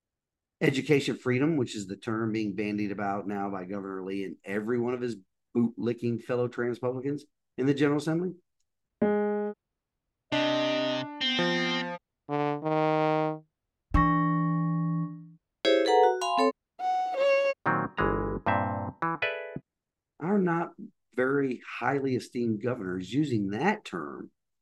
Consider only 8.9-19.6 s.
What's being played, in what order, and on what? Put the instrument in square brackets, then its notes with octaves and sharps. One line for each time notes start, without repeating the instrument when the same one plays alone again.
[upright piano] G#3
[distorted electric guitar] C3 [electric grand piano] D4 [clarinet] D#5
[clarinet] B3 [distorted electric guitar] C4
[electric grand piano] F3
[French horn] D3
D#3
[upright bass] E3 [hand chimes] D4 C#6 A#6
[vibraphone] E4 G4 G#4 C5 C#5 E5
G#4 A4 B4 F#5 A#5
F#4
F5 G#5 B5 C6
C4 A4 C#5 C6
[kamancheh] F#5
C#5
[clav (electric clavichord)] A#2 D#3 F#3 C4
G1 E3 G#3 A#5
G2 A#2 C4 E5
E3
G#4 A4 B4 D5 E5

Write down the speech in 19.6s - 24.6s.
are not very highly esteemed governors using that term